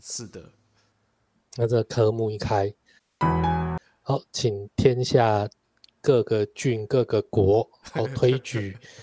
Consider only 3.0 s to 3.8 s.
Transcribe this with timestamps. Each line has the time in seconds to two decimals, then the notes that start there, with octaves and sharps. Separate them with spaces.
3.21 E1 E2 E3 B5
3.44 G#5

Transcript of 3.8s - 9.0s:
好，请天下各个郡、各个国， 好推举